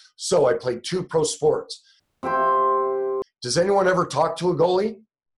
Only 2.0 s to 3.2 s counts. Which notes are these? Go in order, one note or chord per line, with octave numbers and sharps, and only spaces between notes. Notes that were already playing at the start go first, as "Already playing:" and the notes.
C3 E5 G5 C6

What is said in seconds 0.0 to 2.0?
So I played two pro sports.